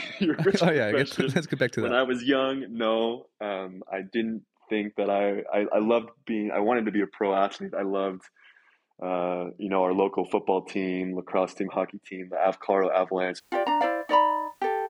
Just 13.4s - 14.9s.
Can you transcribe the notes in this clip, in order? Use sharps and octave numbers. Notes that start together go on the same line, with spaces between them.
F4 G4 D5
D4 A#5
E4 C5 D5 F5
D#4 D5 A#5 B5
G4 A4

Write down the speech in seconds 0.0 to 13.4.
Your original oh yeah, question, let's get back to that. When I was young, no, um, I didn't think that I, I, I loved being. I wanted to be a pro athlete. I loved, uh, you know, our local football team, lacrosse team, hockey team, the Av Colorado Avalanche,